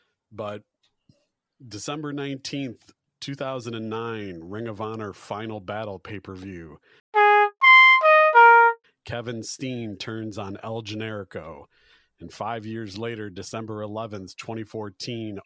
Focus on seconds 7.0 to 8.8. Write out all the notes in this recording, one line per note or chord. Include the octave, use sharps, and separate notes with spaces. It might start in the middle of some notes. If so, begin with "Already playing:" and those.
G#4
C6
D#5
A#4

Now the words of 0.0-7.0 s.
but december 19th 2009 ring of honor final battle pay-per-view